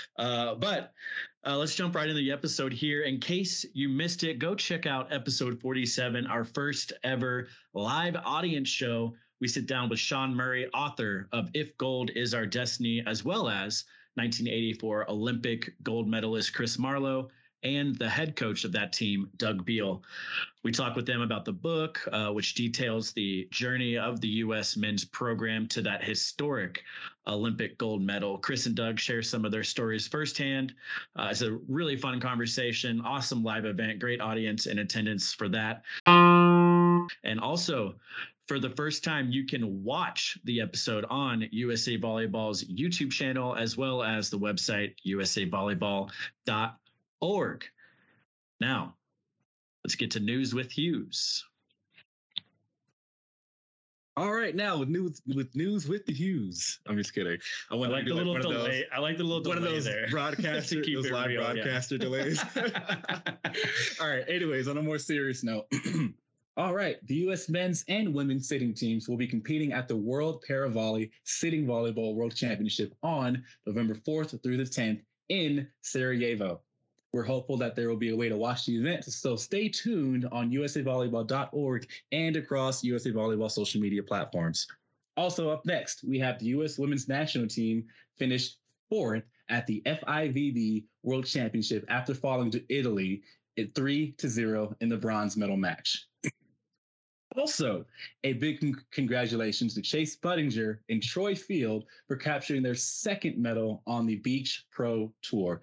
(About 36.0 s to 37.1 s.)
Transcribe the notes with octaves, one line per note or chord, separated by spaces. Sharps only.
F3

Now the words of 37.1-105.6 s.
And also, for the first time, you can watch the episode on USA Volleyball's YouTube channel as well as the website usavolleyball.org. Now, let's get to news with Hughes. All right, now with news with news with the Hughes. I'm just kidding. I I like to the do little one of those- delay. I like the little one of those there. broadcaster, those live real, yeah. broadcaster delays. All right. Anyways, on a more serious note. All right, the U.S. men's and women's sitting teams will be competing at the World Para Paravolley Sitting Volleyball World Championship on November 4th through the 10th in Sarajevo. We're hopeful that there will be a way to watch the event, so stay tuned on usavolleyball.org and across USA Volleyball social media platforms. Also, up next, we have the U.S. women's national team finished fourth at the FIVB World Championship after falling to Italy at 3 to 0 in the bronze medal match. Also, a big con- congratulations to Chase Budinger and Troy Field for capturing their second medal on the Beach Pro Tour.